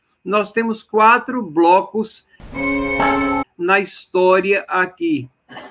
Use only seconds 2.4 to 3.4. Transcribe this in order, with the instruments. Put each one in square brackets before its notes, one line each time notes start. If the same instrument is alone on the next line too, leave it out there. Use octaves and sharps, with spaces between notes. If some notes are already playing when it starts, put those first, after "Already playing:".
[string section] C#3 C5 C#7
[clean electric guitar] C4 G#4 A4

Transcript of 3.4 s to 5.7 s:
na história aqui.